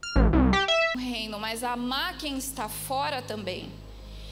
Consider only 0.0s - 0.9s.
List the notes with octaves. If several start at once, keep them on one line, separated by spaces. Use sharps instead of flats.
F6
A1
C2
G4
E5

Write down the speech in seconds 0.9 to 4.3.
reino, mas amar quem está fora também.